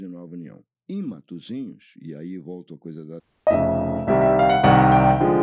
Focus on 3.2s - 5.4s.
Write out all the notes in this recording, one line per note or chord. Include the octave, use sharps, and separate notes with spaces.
D#5
F1 F2 C#3 E5
C2 C3 D#3 G3 E5
E5
F5
F#5
C2 C3 D#3 G3 F#5
G5
D3 F3 G#3